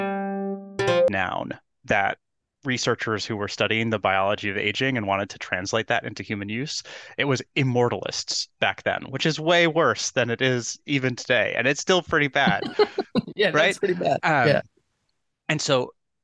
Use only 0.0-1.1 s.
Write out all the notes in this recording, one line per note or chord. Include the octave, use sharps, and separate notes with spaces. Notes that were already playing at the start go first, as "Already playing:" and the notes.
Already playing: G3
G3
F3